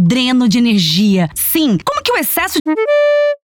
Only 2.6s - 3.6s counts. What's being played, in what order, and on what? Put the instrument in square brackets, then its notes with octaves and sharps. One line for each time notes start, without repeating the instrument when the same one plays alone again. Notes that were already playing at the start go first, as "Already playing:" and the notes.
[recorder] D#4
A4
D5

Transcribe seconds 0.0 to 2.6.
dreno de energia. Sim, como que o excesso